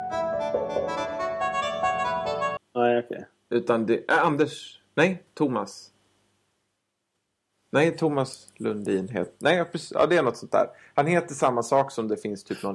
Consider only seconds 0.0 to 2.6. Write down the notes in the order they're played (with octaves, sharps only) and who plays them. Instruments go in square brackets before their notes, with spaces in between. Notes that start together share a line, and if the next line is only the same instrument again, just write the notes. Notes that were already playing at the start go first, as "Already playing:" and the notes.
Already playing: [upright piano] F#5
[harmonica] E4 [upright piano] E5
[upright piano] D5
[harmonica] D4
[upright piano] C#5
[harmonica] D4
[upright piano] C#5
[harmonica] E4
[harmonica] D4 [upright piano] E5
[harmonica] F#4 [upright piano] E5
[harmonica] C#5 [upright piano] F#5
[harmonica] C#5
[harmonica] D5 [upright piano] E5
[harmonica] C#5 [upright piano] F#5
[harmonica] C#5
[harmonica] B4 [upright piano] E5
[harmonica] A4 [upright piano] D5
[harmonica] C#5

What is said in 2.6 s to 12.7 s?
Nej, okej. Utan det är Anders. Nej, Thomas. Nej, Thomas Lundin heter... Nej, ja, precis, ja, det är något sånt där. Han heter samma sak som det finns typ någon...